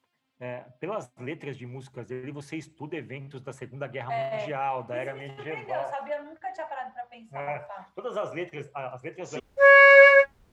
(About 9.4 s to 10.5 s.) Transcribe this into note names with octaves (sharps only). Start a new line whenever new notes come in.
C#5